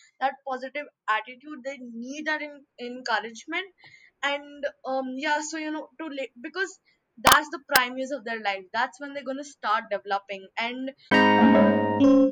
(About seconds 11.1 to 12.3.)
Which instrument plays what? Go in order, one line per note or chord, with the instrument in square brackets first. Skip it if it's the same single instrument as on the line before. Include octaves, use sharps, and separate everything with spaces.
[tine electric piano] G#2 D#4 A#5 [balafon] C4 [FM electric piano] B5 G6 C#7
[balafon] A3 A#3 C#4
G#3 C#5
[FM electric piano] C#4 C5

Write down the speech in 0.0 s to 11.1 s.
that positive attitude. They need that in, encouragement. And um yeah so you know to la- because that's the prime years of their life that's when they're going to start developing and